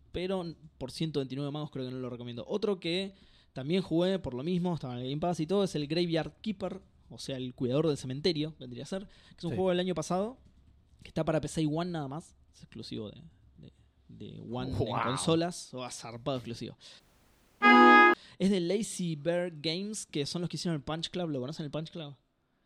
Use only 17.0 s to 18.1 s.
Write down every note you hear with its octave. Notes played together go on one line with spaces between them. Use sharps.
B3 D#4 F4 G#4